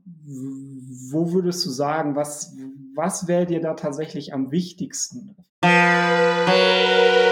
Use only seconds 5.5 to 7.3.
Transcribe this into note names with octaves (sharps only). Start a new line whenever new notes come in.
F3 B4
F#3 A#4
A#4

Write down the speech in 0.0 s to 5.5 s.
wo würdest du sagen, was, was wäre dir da tatsächlich am wichtigsten?